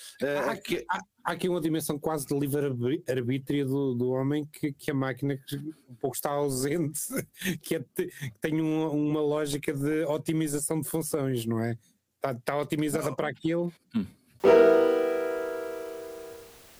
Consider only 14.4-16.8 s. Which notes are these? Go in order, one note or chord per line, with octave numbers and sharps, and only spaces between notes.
G3 B3 E4 A#4